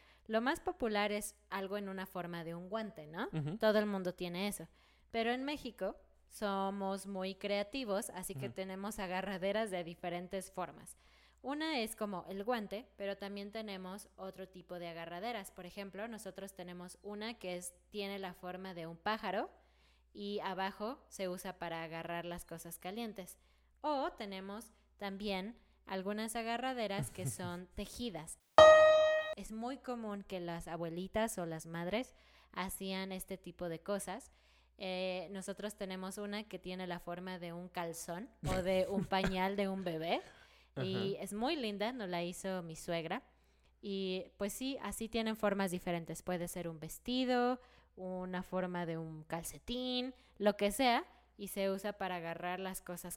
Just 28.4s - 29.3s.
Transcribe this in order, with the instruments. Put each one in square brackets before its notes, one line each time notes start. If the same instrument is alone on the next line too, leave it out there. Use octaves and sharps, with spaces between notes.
[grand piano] D#5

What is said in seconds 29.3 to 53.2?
Es muy común que las abuelitas o las madres hacían este tipo de cosas. Eh, nosotros tenemos una que tiene la forma de un calzón o de un pañal de un bebé. Y es muy linda, nos la hizo mi suegra. Y pues sí, así tienen formas diferentes. Puede ser un vestido, una forma de un calcetín, lo que sea, y se usa para agarrar las cosas